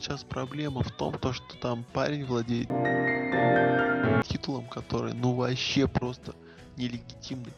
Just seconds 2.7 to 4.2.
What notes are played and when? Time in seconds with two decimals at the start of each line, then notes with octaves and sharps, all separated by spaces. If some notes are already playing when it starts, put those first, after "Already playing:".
Already playing: C3 F3 A#3 D4
2.85 A#6
3.08 C7
3.32 C3 F3 A#3 D4 A6
3.56 G6
3.79 F6
4.03 A2 E3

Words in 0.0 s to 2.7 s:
сейчас проблема в том, то, что там парень владеет